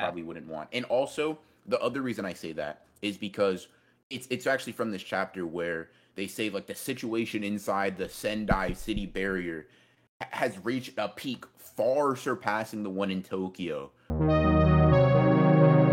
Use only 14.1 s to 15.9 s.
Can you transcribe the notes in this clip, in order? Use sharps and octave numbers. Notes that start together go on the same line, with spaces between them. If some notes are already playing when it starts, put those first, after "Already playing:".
Already playing: D#2
D#3
D#5
F#3
D#5
F#3
C3 C#5
D#3
D#3
D#3